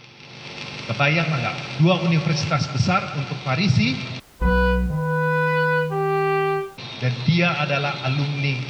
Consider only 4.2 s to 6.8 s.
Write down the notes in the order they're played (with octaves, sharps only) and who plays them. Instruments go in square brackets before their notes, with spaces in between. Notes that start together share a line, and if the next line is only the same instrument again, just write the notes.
[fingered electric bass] B1 F#3 [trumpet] B4
[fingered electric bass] D#3 [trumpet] B4
[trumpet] G4